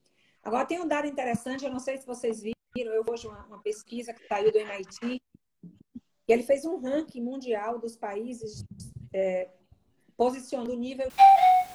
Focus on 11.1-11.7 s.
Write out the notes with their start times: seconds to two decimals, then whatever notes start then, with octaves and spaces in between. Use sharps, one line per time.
11.18 G5
11.37 F5
11.40 F#5